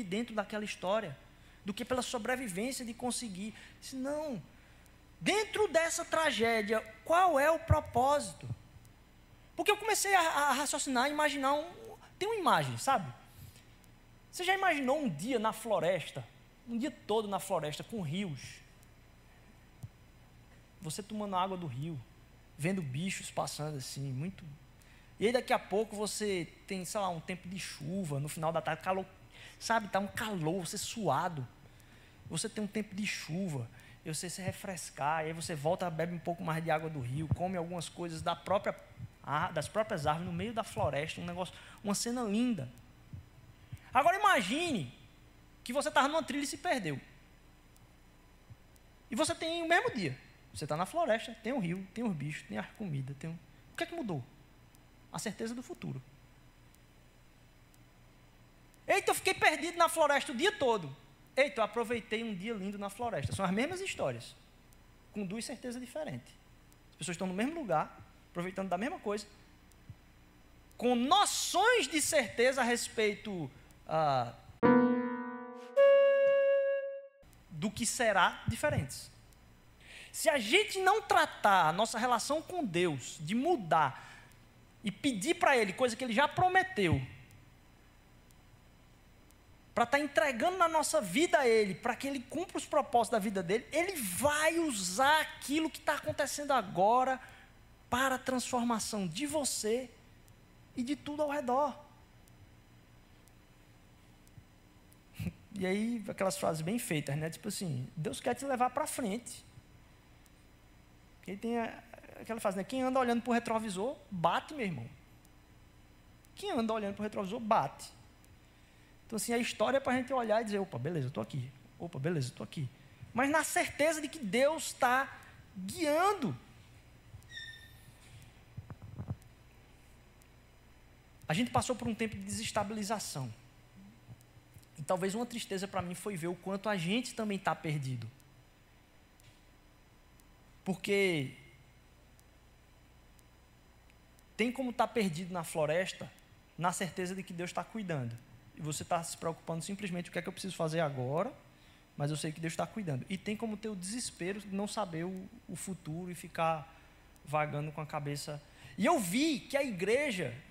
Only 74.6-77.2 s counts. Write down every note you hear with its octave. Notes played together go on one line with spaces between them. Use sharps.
A#3 B3
C#5